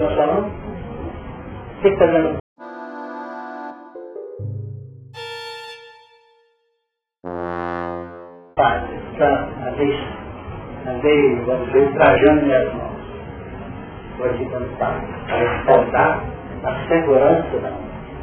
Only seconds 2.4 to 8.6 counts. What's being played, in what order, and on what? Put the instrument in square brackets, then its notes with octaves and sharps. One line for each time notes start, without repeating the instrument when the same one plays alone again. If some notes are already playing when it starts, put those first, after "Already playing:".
[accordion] F3 B3 D4 E4
[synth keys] F4 A4 C5
G4 G#4 A#4 B4 D5
G#2 C3
[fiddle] A#4 A5
[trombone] F2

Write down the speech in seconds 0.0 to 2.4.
que nós falamos? Que está dando